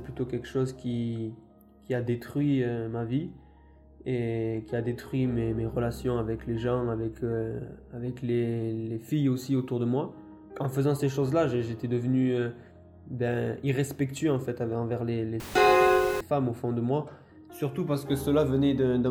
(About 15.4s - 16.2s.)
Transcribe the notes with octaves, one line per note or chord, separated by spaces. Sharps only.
F#4 G#4 C5